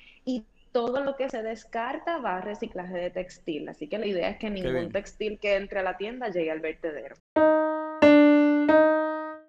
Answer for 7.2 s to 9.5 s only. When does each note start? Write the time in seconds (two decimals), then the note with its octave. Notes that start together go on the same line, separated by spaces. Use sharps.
7.36 D#4
8.02 D4
8.69 D#4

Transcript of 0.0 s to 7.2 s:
y todo lo que se descarta va a reciclaje de textil, así que la idea es que ningún textil que entre a la tienda llegue al vertedero.